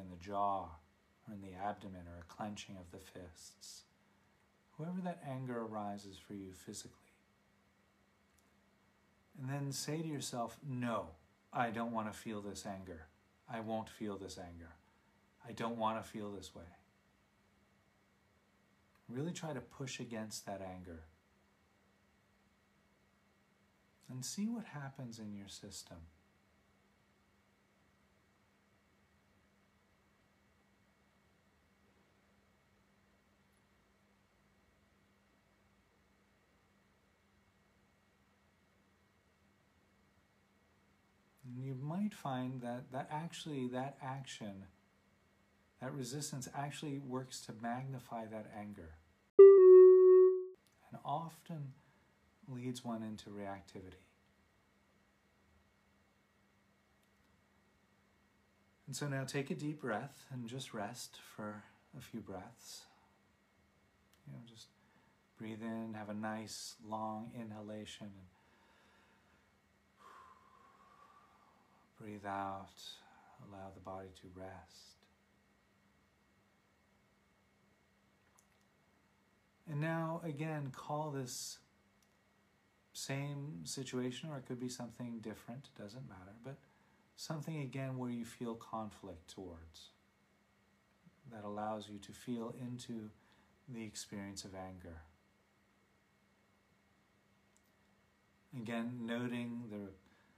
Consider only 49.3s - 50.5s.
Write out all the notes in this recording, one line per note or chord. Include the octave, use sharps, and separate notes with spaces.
G4
F#4